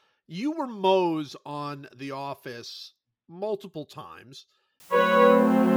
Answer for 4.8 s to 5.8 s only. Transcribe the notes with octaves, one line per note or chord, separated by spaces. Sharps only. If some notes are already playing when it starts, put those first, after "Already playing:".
F#3 A3 C4 B4 C#5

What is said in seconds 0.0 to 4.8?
You were Mose on The Office multiple times,